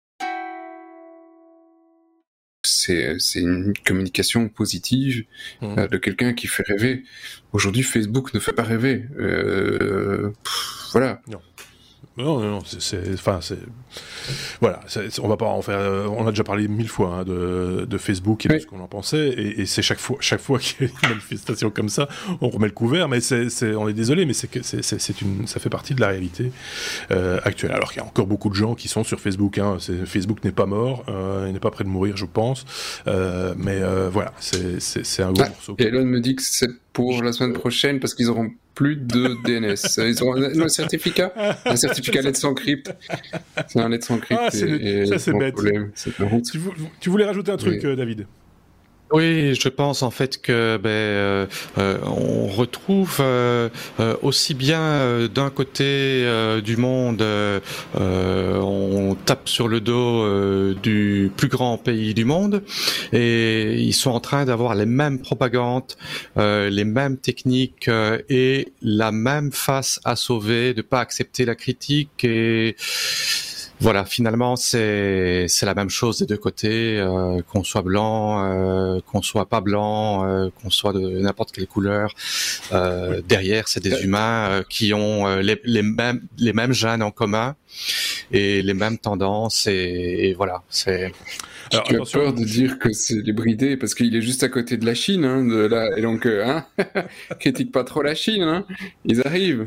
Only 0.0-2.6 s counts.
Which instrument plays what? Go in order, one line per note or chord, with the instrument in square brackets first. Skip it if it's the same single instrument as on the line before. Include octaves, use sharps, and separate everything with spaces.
[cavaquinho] E4 F#4 E5 G5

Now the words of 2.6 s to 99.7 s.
C'est c'est une communication positive mmh. euh, de quelqu'un qui fait rêver. Aujourd'hui, Facebook ne fait pas rêver. Euh, voilà. Non. Non, non, c'est, enfin, c'est, voilà, on va pas en faire. Euh, on a déjà parlé mille fois hein, de, de, Facebook et de ce qu'on en pensait, et, et c'est chaque fois, chaque fois qu'il y a une manifestation comme ça, on remet le couvert, mais c'est, on est désolé, mais c'est que c'est, une, ça fait partie de la réalité euh, actuelle. Alors qu'il y a encore beaucoup de gens qui sont sur Facebook. Hein, Facebook n'est pas mort, euh, il n'est pas prêt de mourir, je pense, euh, mais euh, voilà, c'est, c'est, un gros ah, morceau. Et Elon me dit que c'est pour la semaine prochaine parce qu'ils auront plus de DNS. Ils ont un, certificat, un certificat Let's Encrypt. C'est un Let's Encrypt. Ah, ça c'est bête. Tu, tu, voulais rajouter un truc, oui. David? Oui, je pense en fait que ben, euh, euh on retrouve euh, euh aussi bien euh, d'un côté du monde, on tape sur le dos du plus grand pays du monde, et ils sont en train d'avoir les mêmes propagandes, les mêmes techniques et la même face à sauver, de pas accepter la critique et voilà, finalement, c'est c'est la même chose des deux côtés, euh, qu'on soit blanc, euh, qu'on soit pas blanc, euh, qu'on soit de n'importe quelle couleur. Euh, derrière, c'est des humains euh, qui ont euh, les, les mêmes les mêmes gènes en commun et les mêmes tendances et, et voilà, c'est alors, tu as peur de dire que c'est les bridés parce qu'il est juste à côté de la Chine, hein, de là, et donc, euh, hein, critique pas trop la Chine, hein, ils arrivent.